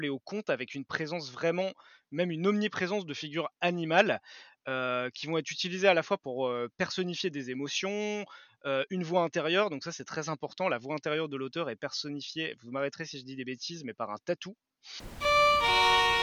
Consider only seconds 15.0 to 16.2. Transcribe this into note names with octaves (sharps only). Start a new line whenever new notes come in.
D5
F#4 A#4